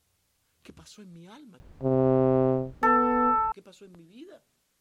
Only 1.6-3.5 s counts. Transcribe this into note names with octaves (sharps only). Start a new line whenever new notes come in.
C3
B3 A4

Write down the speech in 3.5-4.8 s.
¿Qué pasó en mi vida?